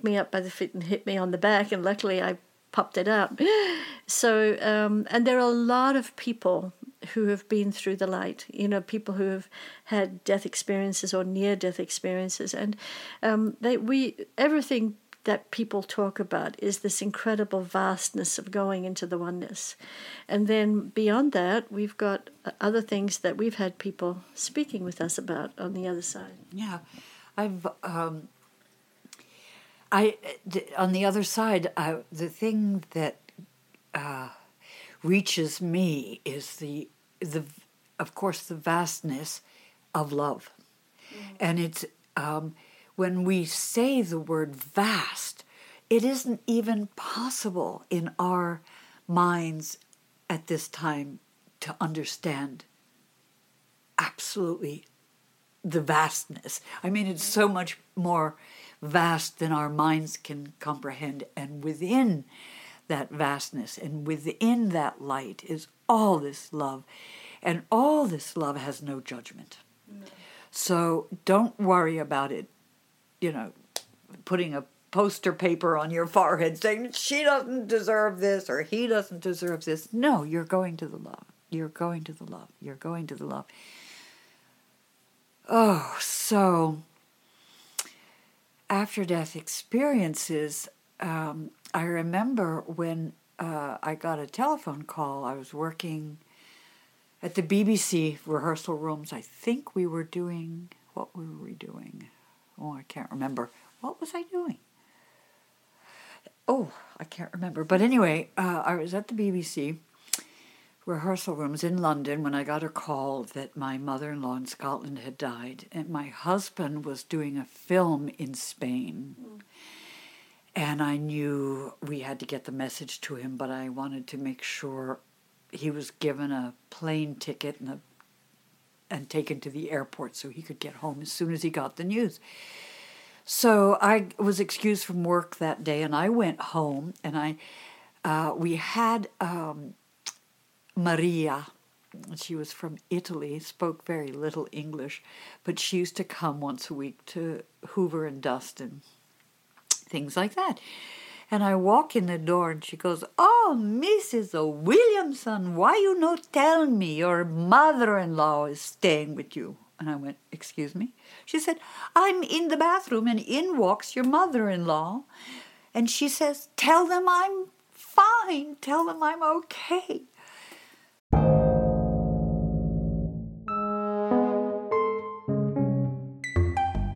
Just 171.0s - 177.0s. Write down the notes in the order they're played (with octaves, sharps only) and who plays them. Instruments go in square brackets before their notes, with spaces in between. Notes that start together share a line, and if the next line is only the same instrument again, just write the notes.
[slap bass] A1 D2 G#2 [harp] D#3 C5
[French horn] G#3 [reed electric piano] E6
[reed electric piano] B3
A4 C6
[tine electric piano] C#3 G#3
C3 G3 C#4
[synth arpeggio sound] B6
F2
G5
G1